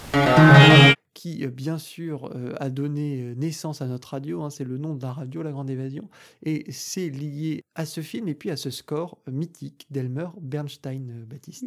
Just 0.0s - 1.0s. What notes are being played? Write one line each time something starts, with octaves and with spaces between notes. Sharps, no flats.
C#3
B2
A#2 D#3
C#3 G#3
D#3
C#3 A#3